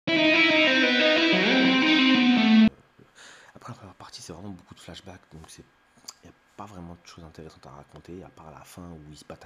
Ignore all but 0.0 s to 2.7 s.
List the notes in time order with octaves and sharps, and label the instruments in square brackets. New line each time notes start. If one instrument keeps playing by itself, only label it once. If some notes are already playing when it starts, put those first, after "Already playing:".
[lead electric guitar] E4
D#4
E4
D#4
C4
B3
D#4
E4
F#3
C4
C4
D#4
C4
B3
A3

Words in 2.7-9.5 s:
après la première partie, c'est vraiment beaucoup de flashbacks, donc c'est il n'y a pas vraiment de choses intéressantes à raconter, à part la fin où ils se battent